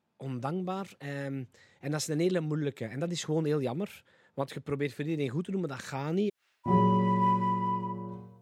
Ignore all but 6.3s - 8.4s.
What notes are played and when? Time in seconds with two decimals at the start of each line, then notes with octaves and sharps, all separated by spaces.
6.65 A#2 F#3 G#4 B5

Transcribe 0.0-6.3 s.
ondankbaar. ehm, en dat is een hele moeilijke. En dat is gewoon heel jammer. Want je probeert voor iedereen goed te doen, maar dat gaat niet.